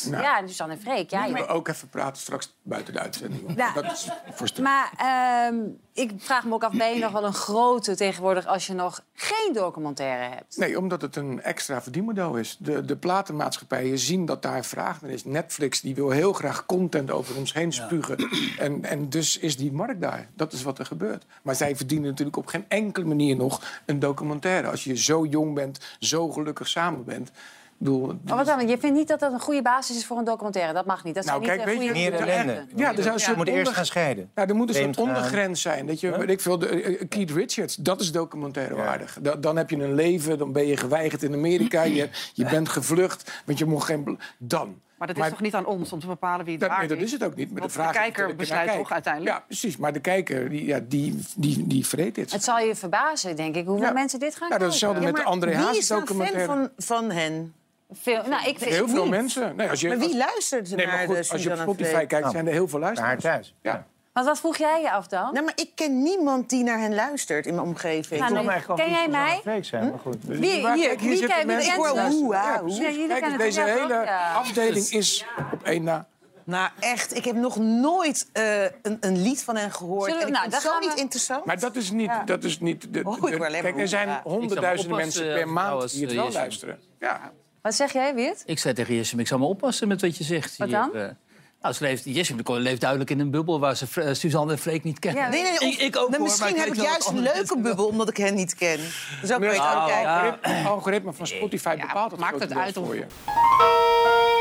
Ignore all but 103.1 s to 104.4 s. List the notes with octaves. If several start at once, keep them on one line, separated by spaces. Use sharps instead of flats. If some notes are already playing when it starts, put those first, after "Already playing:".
G#5
A#5
C6
C#6
A#4 E5 E6
F5 F6